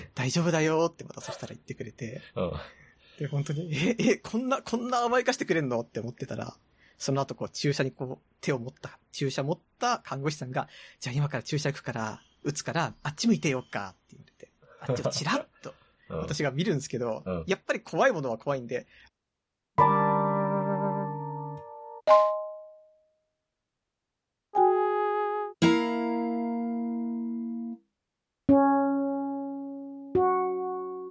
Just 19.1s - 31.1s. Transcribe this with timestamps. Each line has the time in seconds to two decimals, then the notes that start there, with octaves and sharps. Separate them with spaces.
19.78 D3 G3 C#4 A#4 D5 A5 B5
22.07 D#5 G#5 C6
24.55 F#4 G#4 G5 G#5
25.62 A#3 E4 F5 A#5
28.49 C#4
30.15 F#4